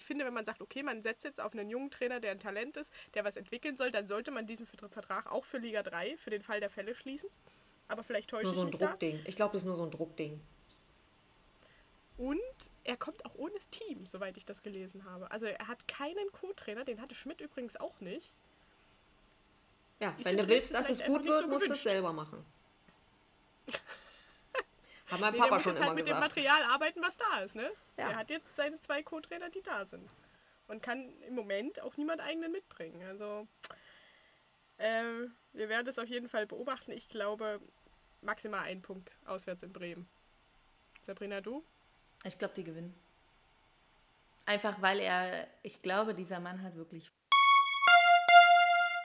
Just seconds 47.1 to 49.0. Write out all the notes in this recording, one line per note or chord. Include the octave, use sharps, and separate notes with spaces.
C#6
F5
F5